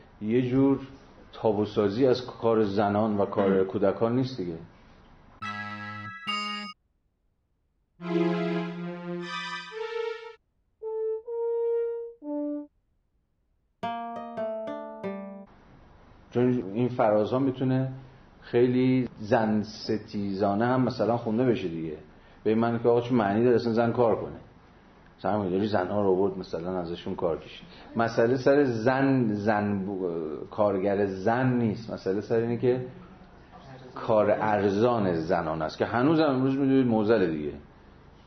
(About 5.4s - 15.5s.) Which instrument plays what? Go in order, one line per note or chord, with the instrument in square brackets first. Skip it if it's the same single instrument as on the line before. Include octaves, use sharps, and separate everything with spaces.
[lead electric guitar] G#2 [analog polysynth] E6 G#6 B6
[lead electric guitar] G#3 [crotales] D#6 C#7 F7
[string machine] F3 E4 F4 G#4
F3
B5 D6 D#6 G6 A6
A4 A#4
[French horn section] A4
A#4
D4
[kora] A#3
D#5
A3
D4
G3